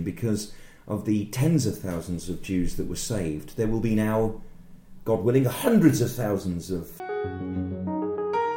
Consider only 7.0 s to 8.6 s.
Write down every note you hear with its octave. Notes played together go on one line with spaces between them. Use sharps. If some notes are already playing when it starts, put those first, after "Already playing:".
Already playing: F#4
G#4
F#2
F#2
F#2
F#3
D#4
G#4
G#4
A#4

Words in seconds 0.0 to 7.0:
because of the tens of thousands of Jews that were saved. There will be now God willing, hundreds of thousands of,